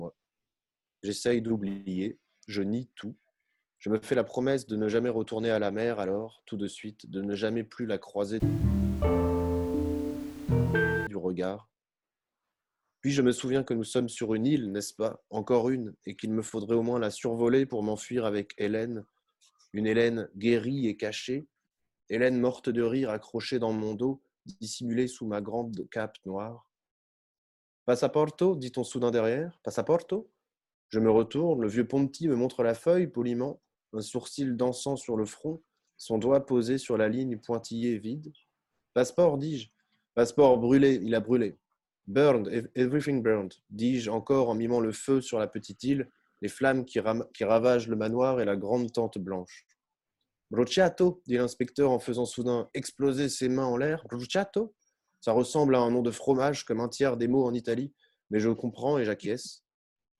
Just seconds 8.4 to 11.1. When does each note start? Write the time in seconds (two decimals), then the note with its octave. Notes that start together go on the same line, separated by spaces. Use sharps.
8.42 A2 D#3 D4 E4
8.61 D#2 A#2 G3
9.02 E2 C4 A4 D5
9.74 D4
10.48 E2 B2 E3 A#4
10.73 E4 A4 G6